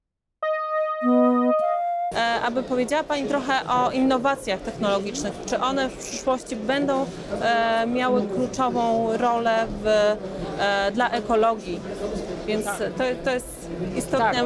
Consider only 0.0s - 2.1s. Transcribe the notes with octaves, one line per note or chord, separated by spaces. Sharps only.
D#5
B3
F5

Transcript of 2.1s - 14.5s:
aby powiedziała Pani trochę o innowacjach technologicznych. Czy one w przyszłości będą e, miały kluczową rolę w, e, dla ekologii? Więc to, to jest istotna, Tak.